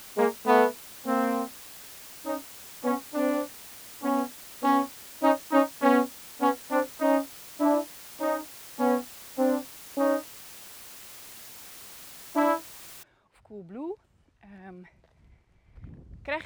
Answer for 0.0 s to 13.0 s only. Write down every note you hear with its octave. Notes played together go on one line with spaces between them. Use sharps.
G#3 A#3
A3 B3
A#3 C4
C#4 D#4
B3 C#4
C4 D4
B3 C#4
B3 C#4
C#4 D#4
C#4 D#4
B3 C#4
B3 C#4
C4 D4
C#4 D#4
D4 E4
C#4 D#4
B3 C#4
C4 D4
C#4 D#4
D4 E4